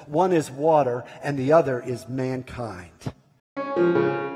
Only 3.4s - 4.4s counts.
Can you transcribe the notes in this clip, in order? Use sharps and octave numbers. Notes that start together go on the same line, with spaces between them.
C#4
F3
C#3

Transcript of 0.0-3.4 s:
One is water and the other is mankind.